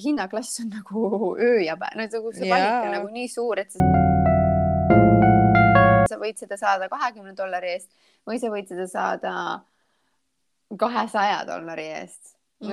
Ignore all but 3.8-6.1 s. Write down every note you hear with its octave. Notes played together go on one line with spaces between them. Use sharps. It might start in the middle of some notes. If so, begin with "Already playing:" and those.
Already playing: G1 F2 D3 F#3 F#5
F5
E5
A#1 A2 F3 G#3 F5
F#5
F5
C#5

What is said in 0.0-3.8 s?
hinnaklass on nagu öö ja päev, nagu see valik on nagu nii suur, et sa,